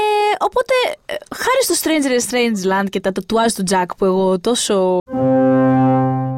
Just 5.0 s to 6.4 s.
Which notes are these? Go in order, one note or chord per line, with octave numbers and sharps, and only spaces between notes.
C3 C4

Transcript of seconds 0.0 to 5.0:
οπότε, ε, χάρη στο Stranger in Strange Land και τα τατουάζ του Jack που εγώ τόσο